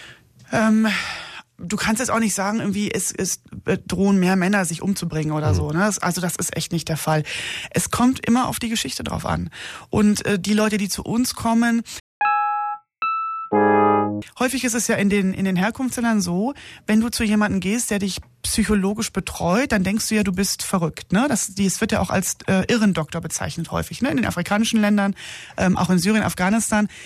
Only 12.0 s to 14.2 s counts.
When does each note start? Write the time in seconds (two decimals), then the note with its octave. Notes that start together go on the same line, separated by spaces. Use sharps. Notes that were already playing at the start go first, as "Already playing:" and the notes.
12.21 G#5 E6
13.02 E6
13.52 G#2 G3 A3 G#4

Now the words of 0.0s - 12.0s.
ähm, du kannst jetzt auch nicht sagen, irgendwie es, es drohen mehr Männer sich umzubringen oder so. Ne? Also das ist echt nicht der Fall. Es kommt immer auf die Geschichte drauf an. Und äh, die Leute, die zu uns kommen,